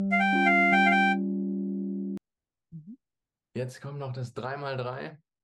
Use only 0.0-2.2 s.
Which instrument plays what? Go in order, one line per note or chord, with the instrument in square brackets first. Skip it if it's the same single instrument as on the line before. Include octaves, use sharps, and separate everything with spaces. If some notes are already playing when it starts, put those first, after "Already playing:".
Already playing: [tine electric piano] G3
[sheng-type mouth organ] F5
G5
[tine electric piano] C#4 F4
[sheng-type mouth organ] F5
[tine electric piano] G3 [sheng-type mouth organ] G5
[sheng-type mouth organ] F5
G5